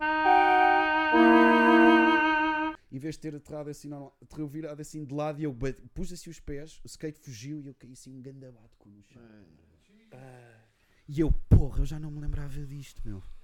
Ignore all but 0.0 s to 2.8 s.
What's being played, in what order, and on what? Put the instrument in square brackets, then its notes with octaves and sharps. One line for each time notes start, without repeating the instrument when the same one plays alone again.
[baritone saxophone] D#4
[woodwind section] F#4 F#5 G5
A#3 E4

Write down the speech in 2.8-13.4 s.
Em vez de ter aterrado assim, normal, aterrou virado assim de lado e eu bate- pus assim os pés, o skate fugiu e eu caí assim um gandabate com no chão. Ah, E eu, porra, eu já não me lembrava disto, meu.